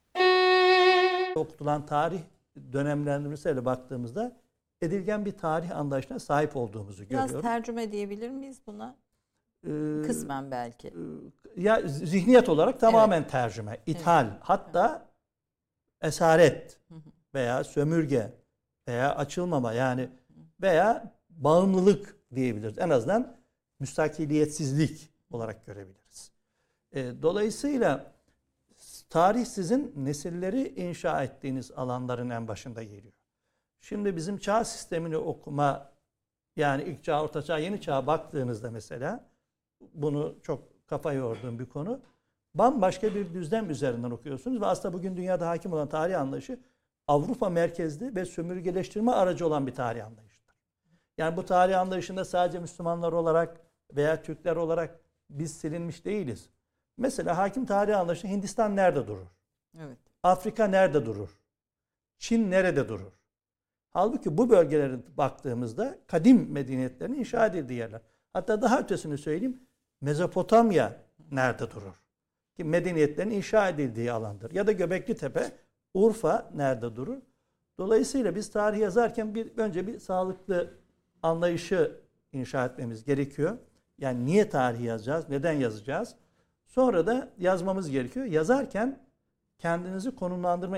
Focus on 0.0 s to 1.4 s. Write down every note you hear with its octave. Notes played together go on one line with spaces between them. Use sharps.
F#4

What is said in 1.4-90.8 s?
okutulan tarih dönemlerimize de baktığımızda edilgen bir tarih anlayışına sahip olduğumuzu Biraz görüyoruz. Biraz tercüme diyebilir miyiz buna? Ee, Kısmen belki. E, ya zihniyet olarak tamamen evet. tercüme, ithal, evet. hatta esaret veya sömürge veya açılmama yani veya bağımlılık diyebiliriz. En azından müstakiliyetsizlik olarak görebiliriz. E, dolayısıyla tarih sizin nesilleri inşa ettiğiniz alanların en başında geliyor. Şimdi bizim çağ sistemini okuma yani ilk çağ, orta çağ, yeni çağ baktığınızda mesela bunu çok kafa yorduğum bir konu. Bambaşka bir düzlem üzerinden okuyorsunuz ve aslında bugün dünyada hakim olan tarih anlayışı Avrupa merkezli ve sömürgeleştirme aracı olan bir tarih anlayışıdır. Yani bu tarih anlayışında sadece Müslümanlar olarak veya Türkler olarak biz silinmiş değiliz. Mesela hakim tarih anlayışı Hindistan nerede durur? Evet. Afrika nerede durur? Çin nerede durur? Halbuki bu bölgelere baktığımızda kadim medeniyetlerin inşa edildiği yerler. Hatta daha ötesini söyleyeyim. Mezopotamya nerede durur? Ki medeniyetlerin inşa edildiği alandır. Ya da Göbekli Tepe, Urfa nerede durur? Dolayısıyla biz tarih yazarken bir önce bir sağlıklı anlayışı inşa etmemiz gerekiyor. Yani niye tarih yazacağız? Neden yazacağız? Sonra da yazmamız gerekiyor. Yazarken kendinizi konumlandırma